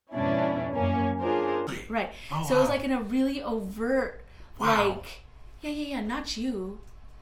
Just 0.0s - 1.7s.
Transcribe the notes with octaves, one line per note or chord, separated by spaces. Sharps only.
F2 G#2 B2 C#4 D4 E4
F#2 A#3 C#4
C#4 D4 F4 G#4 A#4 C5